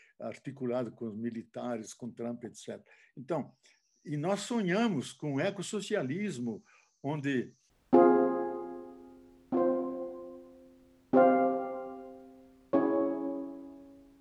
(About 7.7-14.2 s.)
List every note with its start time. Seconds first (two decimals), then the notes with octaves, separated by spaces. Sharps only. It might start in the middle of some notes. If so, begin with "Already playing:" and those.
7.93 C4 F4 G#4
9.52 C4 F4 C5
11.13 C4 G4 C5 F5
12.73 C#4 E4 G#4 C#5